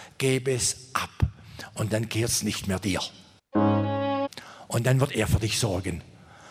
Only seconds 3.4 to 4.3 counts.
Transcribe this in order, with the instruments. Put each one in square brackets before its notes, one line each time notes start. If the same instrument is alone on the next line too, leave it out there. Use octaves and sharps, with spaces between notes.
[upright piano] G#2 [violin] C#4
[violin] C#4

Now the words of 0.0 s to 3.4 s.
Gebe es ab. Und dann kehrt es nicht mehr dir.